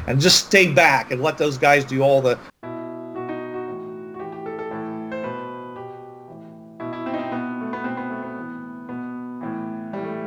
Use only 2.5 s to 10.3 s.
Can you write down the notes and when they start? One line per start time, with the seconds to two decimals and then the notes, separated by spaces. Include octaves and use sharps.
2.63 B2 E4
3.15 B2 F#4
3.29 D#4
3.54 F#4
3.68 A2 E3
4.14 F#4
4.19 A2 E3 G4
4.32 G4
4.46 A4
4.59 A4
4.71 A2 E3
5.12 C5
5.23 B2 B4
5.76 B2 G4
6.28 A2 E3
6.80 B2 E4
6.93 E4
7.06 C4
7.14 D#4
7.19 C4
7.32 B2 B3
7.61 A3
7.73 B3
7.84 B2 C4
7.97 B3
8.10 A3
8.23 B3
8.36 A2 E3
8.89 B2 B3
9.41 A2 E3
9.93 A2 E3 G3
10.04 A3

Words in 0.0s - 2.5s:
and just stay back and let those guys do all the